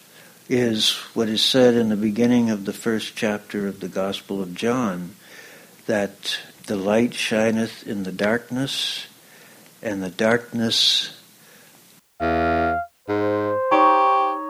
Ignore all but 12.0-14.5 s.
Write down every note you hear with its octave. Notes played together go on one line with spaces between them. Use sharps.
E2 F5
G#2 C5
D#4 G4 C#5 C#6